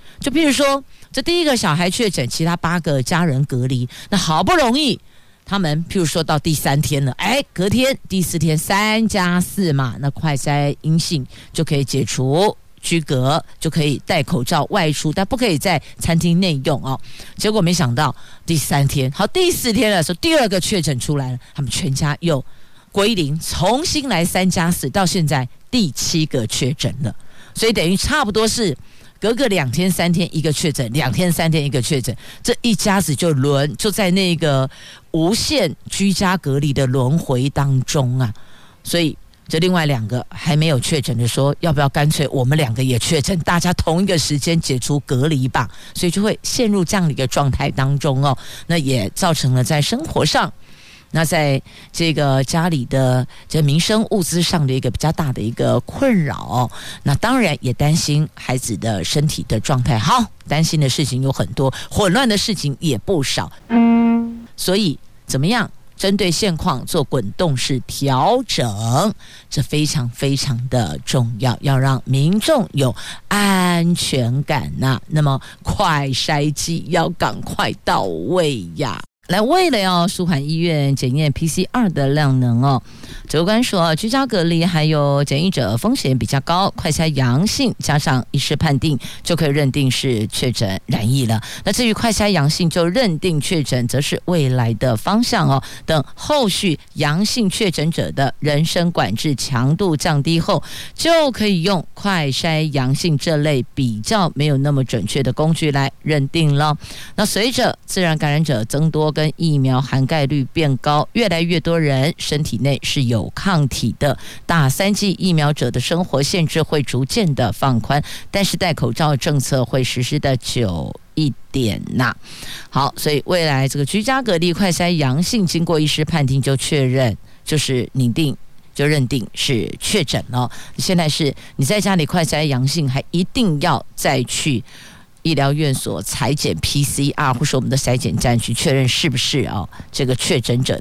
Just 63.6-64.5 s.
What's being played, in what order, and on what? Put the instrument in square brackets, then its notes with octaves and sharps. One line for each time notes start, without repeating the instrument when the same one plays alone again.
[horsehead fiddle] A#3